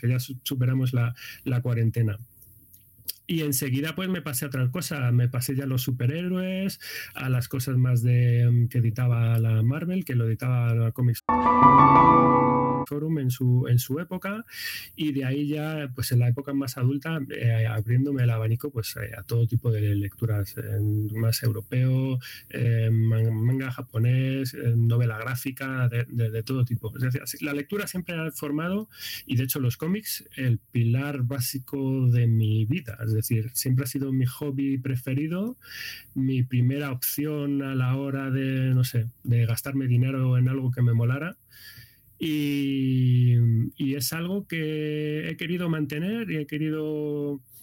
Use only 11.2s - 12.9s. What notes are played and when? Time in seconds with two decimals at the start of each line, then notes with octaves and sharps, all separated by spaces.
11.29 B3 A5 C#6
11.45 B3 B5 D6
11.62 C#3 B5 D6
11.78 C#3 A5 C#6
11.95 E3 B5 D6
12.12 B3